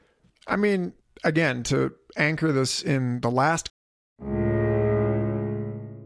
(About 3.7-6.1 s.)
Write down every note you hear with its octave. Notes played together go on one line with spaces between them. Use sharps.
C#2 A2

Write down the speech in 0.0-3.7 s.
I mean, again, to anchor this in the last